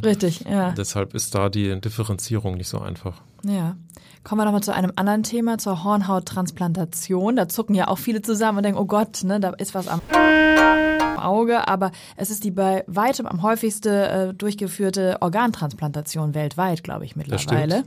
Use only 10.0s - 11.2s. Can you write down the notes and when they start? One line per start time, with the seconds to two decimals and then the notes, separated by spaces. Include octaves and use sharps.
10.13 A#3 C#4 D#4 F4
10.56 A#3 C#4 G4 A#4
11.00 A#3 D#4 G#4